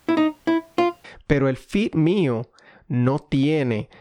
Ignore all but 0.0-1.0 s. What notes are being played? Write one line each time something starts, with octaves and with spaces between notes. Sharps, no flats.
E4
D#4
E4
F4